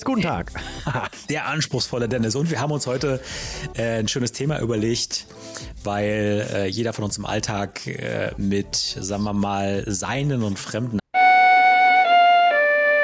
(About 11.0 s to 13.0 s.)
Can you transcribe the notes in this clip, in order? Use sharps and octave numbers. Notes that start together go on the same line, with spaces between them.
F#5
F5
D5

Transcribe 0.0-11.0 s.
Guten Tag. der anspruchsvolle Dennis. Und wir haben uns heute äh, ein schönes Thema überlegt, weil äh, jeder von uns im Alltag äh, mit, sagen wir mal, seinen und fremden